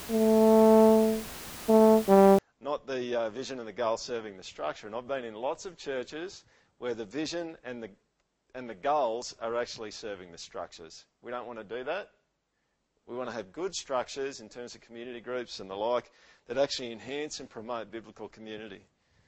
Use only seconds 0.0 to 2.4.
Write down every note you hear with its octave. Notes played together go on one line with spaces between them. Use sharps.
A3
A3
G3